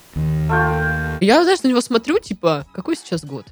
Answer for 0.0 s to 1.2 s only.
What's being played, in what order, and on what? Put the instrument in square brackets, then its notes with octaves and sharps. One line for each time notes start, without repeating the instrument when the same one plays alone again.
[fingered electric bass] D#2
[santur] A3 F4 G5